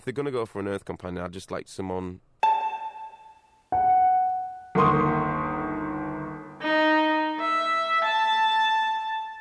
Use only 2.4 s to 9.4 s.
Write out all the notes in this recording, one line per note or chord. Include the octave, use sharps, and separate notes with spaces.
A5
F#5
G1 D#2 A#3 C6 C#6 D#6
D#4
E5
A5